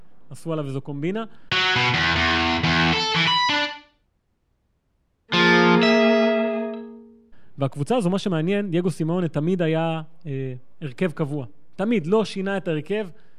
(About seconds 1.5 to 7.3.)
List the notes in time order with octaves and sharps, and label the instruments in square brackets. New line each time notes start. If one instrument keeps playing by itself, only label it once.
[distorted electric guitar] F#3
B2
E2
E2
E2
A4
E3
B5
D4
[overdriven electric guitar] F3 [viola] A#3 G#4
[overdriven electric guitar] E5